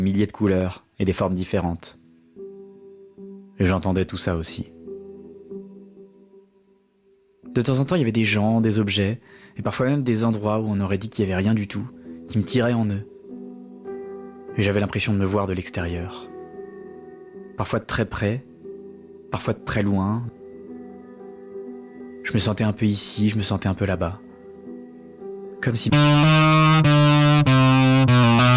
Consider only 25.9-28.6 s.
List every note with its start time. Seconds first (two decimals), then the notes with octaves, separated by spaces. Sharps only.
25.92 D3
26.23 D#3
26.84 D3
27.47 C3
28.08 B2
28.23 A#2
28.39 B2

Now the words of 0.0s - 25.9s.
milliers de couleurs et des formes différentes. Et j'entendais tout ça aussi. De temps en temps, il y avait des gens, des objets, et parfois même des endroits où on aurait dit qu'il n'y avait rien du tout, qui me tiraient en eux. Et j'avais l'impression de me voir de l'extérieur. Parfois de très près, parfois de très loin, je me sentais un peu ici, je me sentais un peu là-bas. Comme si